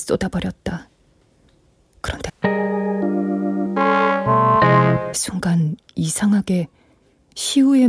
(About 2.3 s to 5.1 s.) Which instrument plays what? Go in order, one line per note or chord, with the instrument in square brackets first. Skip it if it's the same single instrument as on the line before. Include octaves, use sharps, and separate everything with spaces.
[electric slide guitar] G3 A#4 D#5 [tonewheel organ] G#4
[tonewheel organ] D4 F4
[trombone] C#4 [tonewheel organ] A4 C6
[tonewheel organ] B2 [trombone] A3 [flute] C6
[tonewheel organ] C3 F3 E4 [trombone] G#3 [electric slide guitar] C5 D#5